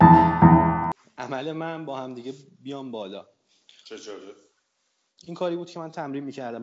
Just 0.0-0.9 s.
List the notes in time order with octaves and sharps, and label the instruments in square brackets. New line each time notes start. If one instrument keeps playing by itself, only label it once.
[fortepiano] E2 A5
E2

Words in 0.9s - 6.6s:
عمل من با هم دیگه بیام بالا. این کاری بود که من تمرین می‌کردم.